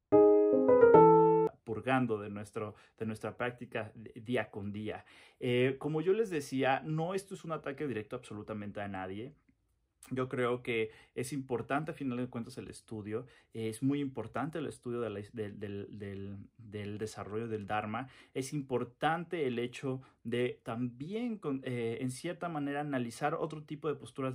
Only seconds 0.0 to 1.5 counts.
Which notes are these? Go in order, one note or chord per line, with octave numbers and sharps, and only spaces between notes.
D#4 G#4
C4
B4
A#4
E3 A4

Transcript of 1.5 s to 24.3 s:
purgando de, nuestro, de nuestra práctica día con día. como yo les decía, no esto es un ataque directo absolutamente a nadie. Yo creo que es importante, a final de cuentas, el estudio. Es muy importante el estudio del, desarrollo del Dharma. Es importante el hecho de también, eh, en cierta manera, analizar otro tipo de posturas